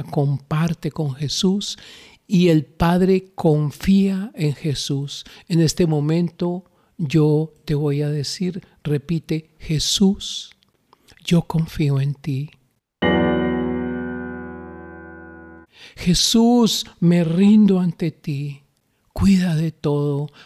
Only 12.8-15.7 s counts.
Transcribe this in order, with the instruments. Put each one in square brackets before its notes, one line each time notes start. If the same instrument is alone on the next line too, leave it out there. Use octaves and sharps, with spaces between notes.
[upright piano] E2 F#3 D5 A#6 C7 F#7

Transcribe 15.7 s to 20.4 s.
Jesús, me rindo ante ti. Cuida de todo.